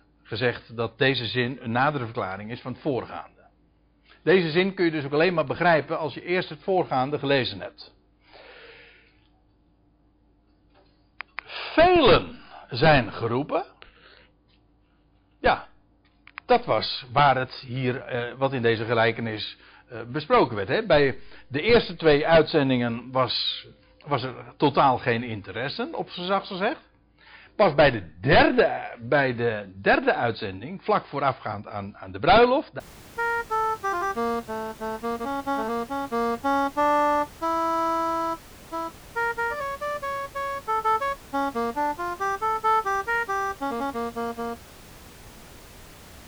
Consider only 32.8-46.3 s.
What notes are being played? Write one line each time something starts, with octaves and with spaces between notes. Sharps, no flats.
A#4
A4
G4
F4
G4
A#3
A3
A3
A#3
A#3
C#4
C#4
A3
A#3
C#4
A#3
C#4
D4
E4
E4
A#4
A#4
D5
C#5
D5
C#5
C#5
A4
A4
C#5
C#4
A#3
D4
F4
G4
A4
A4
G4
A#4
G4
C#4
A#3
C#4
A#3
A#3
A#3